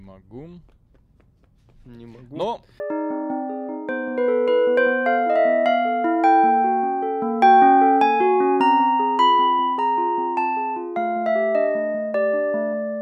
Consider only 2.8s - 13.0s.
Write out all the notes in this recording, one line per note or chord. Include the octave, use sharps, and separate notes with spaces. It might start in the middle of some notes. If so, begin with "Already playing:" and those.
Already playing: G#4 D5
D#4
C4
C4
G#4
D#4
B3 C5
B3
B4
A4
E4 B4
B3
C5
B3
A4 F5
E4 D#5
E5
B3
B3 F5
A4
E4
A4 G5
A#3
F#4
C#4
A4
A#3
F#4 G5
C#4
A4
A#3 G#5
F#4
C#4
C4 A#5
C4
G#4
F4 B5
C4
C4
G#4 A#5
F4
C4
C4 A5
G#4
F4
A3 F5
A3
E5
G4
D4 D#5
A3
A3
G4 D5
D4
A3
A3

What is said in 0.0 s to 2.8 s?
могу. Не могу. Но